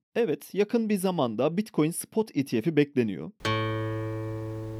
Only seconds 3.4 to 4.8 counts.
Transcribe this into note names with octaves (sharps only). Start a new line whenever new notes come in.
A2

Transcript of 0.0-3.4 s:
Evet, yakın bir zamanda Bitcoin Spot ETF'i bekleniyor.